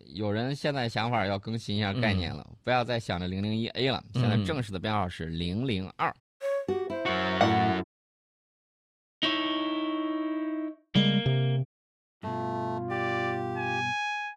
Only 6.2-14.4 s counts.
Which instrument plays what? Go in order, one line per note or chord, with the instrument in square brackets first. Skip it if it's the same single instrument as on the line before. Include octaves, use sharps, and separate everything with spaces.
[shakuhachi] C#5
[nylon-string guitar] F#4 [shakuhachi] G4
[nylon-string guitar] E4 [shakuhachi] C5
[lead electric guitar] F#2 F#4
[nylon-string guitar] A2 [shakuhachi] E4 [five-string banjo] F#5
[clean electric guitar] D#4 E4 C#5
[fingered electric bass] C#3 G3 G#3 [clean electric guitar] A#3
[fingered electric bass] C3
[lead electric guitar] G2 B2 [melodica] A3 [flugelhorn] F4
[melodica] G4 [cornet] D5
[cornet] G#5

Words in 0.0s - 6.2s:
有人现在想法要更新一下概念了，不要再想着零零一 A 了，现在正式的编号是零零二。